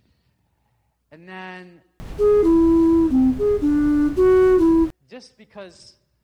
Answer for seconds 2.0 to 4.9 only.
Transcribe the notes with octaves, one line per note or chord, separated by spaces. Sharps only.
G#4
E4
C4
G#4
D4
F#4
E4